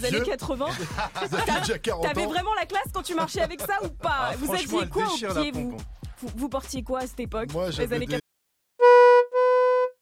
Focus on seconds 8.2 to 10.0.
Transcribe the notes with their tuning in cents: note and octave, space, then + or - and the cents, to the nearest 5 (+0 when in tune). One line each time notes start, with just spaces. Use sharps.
B4 -15
B4 +30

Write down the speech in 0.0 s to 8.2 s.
années vieux. 80. Vous avez déjà 40 ans. T'avais vraiment la classe quand tu marchais avec ça ou pas? Ah, Vous aviez quoi au pied vous? vous, vous portiez quoi à cette époque? Moi, Les années des,